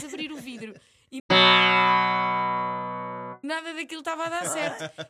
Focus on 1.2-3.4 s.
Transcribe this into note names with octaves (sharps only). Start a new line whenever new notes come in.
B2 F#3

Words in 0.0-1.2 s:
abrir o vidro. E